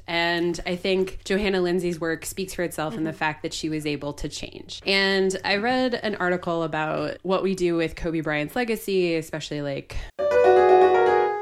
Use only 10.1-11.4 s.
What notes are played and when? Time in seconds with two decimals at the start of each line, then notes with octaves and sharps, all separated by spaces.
10.19 D5
10.31 B4
10.44 F#4
10.56 G#4
10.69 F#4
10.81 F#4
10.94 A#4
11.06 G#4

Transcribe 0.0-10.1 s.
And I think Johanna Lindsey's work speaks for itself in the mm-hmm. fact that she was able to change. And I read an article about what we do with Kobe Bryant's legacy, especially like